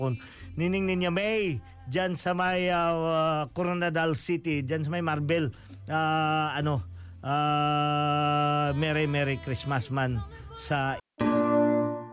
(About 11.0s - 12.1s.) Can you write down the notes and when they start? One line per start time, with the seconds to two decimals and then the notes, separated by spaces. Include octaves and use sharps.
11.21 A#2 D4